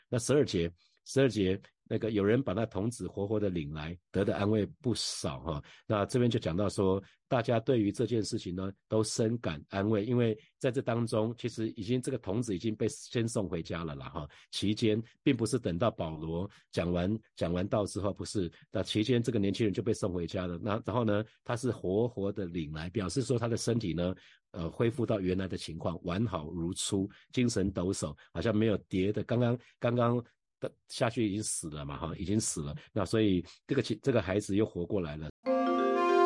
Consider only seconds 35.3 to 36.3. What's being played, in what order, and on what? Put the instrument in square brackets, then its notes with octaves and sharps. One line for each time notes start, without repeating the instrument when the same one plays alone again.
[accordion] A#3 [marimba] C4 C5
[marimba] F4
G4
[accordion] F4
[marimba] G4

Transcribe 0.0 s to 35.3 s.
那十二节十二节。那个有人把那童子活活的领来，得的安慰不少哈。那这边就讲到说，大家对于这件事情呢，都深感安慰，因为在这当中，其实已经这个童子已经被先送回家了啦哈。期间并不是等到保罗讲完讲完道之后，不是，那期间这个年轻人就被送回家了。那然后呢，他是活活的领来，表示说他的身体呢，呃，恢复到原来的情况，完好如初，精神抖擞，好像没有跌的。刚刚刚刚。的下去已经死了嘛哈，已经死了。那所以这个这个孩子又活过来了。